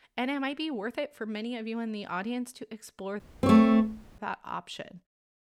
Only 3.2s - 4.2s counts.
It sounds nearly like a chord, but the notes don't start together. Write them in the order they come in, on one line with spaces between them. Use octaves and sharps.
C4 C#5 A3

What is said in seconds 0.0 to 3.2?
And it might be worth it for many of you in the audience to explore